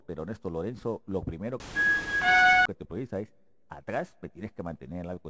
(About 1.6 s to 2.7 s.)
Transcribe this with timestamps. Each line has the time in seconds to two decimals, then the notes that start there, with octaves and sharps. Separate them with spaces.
1.75 G#6
2.23 F#5